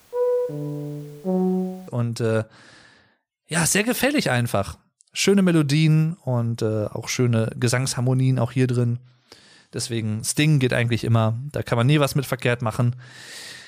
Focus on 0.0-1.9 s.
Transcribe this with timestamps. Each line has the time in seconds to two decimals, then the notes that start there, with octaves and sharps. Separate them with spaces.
0.14 B4
0.49 D3
1.25 F#3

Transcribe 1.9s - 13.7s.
Und äh, ja, sehr gefällig einfach. Schöne Melodien und äh, auch schöne Gesangsharmonien auch hier drin. Deswegen Sting geht eigentlich immer. Da kann man nie was mit verkehrt machen.